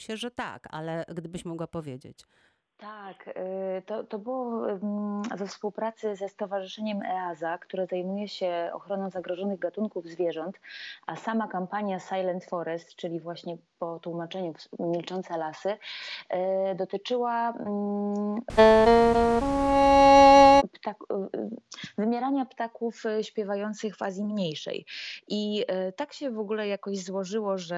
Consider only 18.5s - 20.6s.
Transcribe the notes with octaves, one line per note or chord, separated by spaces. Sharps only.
A3
A#3
A#3
C#4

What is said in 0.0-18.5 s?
się, że tak, ale gdybyś mogła powiedzieć. Tak, y, to, to było we współpracy ze Stowarzyszeniem EASA, które zajmuje się ochroną zagrożonych gatunków zwierząt, a sama kampania Silent Forest, czyli właśnie po tłumaczeniu Milczące Lasy, y, dotyczyła mm,